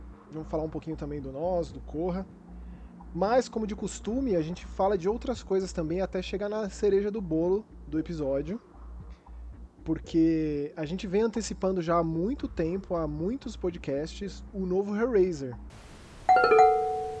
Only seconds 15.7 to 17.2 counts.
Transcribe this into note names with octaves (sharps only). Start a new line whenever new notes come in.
F#5
B4
A#4
A4
F#5